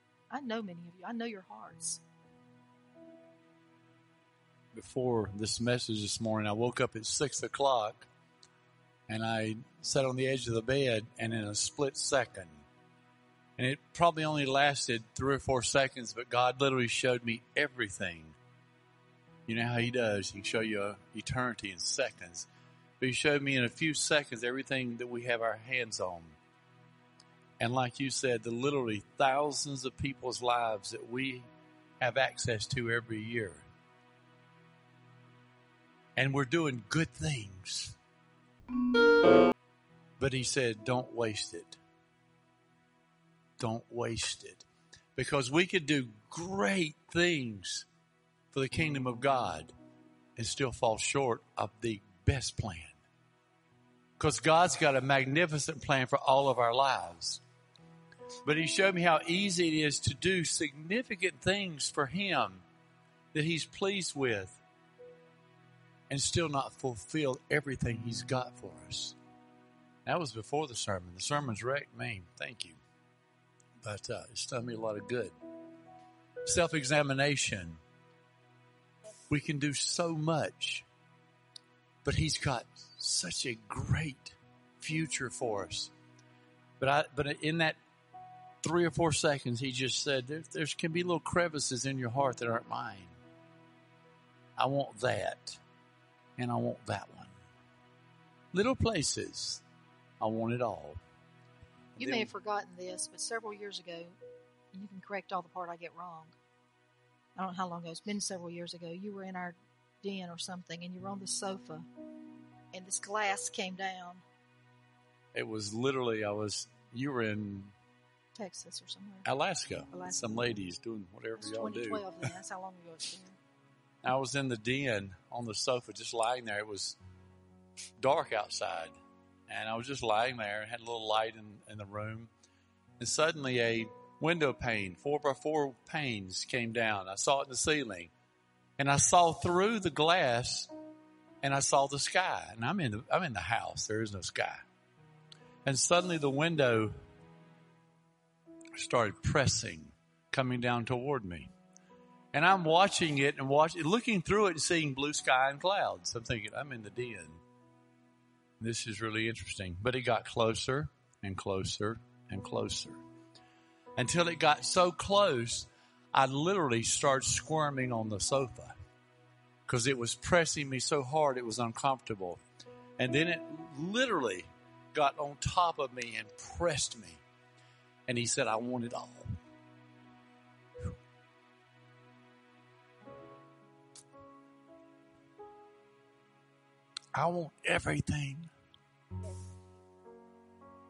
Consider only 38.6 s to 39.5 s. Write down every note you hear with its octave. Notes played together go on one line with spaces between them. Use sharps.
B3 C#4
D4 A#4
A2 F3 B3 G4 G#4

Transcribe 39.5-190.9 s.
But he said, don't waste it. Don't waste it. Because we could do great things for the kingdom of God and still fall short of the best plan. Because God's got a magnificent plan for all of our lives. But he showed me how easy it is to do significant things for him that he's pleased with and still not fulfill everything He's got for us. That was before the sermon. The sermon's wrecked me. Thank you. But uh, it's done me a lot of good. Self examination. We can do so much, but He's got such a great future for us. But I, but in that three or four seconds, He just said, there, there can be little crevices in your heart that aren't mine. I want that and I want that one. Little places, I want it all. You may have forgotten this, but several years ago, you can correct all the part I get wrong. I don't know how long ago, it's been several years ago. You were in our den or something, and you were on the sofa, and this glass came down. It was literally, I was, you were in Texas or somewhere. Alaska. Alaska. Some ladies doing whatever y'all do. 2012 then. That's how long ago it's been. I was in the den on the sofa, just lying there. It was dark outside, and I was just lying there. Had a little light in, in the room, and suddenly a window pane, four by four panes, came down. I saw it in the ceiling, and I saw through the glass, and I saw the sky. And I'm in the I'm in the house. There is no sky, and suddenly the window started pressing, coming down toward me. And I'm watching it and watching, looking through it and seeing blue sky and clouds. I'm thinking, I'm in the den. This is really interesting. But it got closer and closer and closer until it got so close, I literally started squirming on the sofa because it was pressing me so hard it was uncomfortable. And then it literally got on top of me and pressed me. And he said, I want it all. I want everything.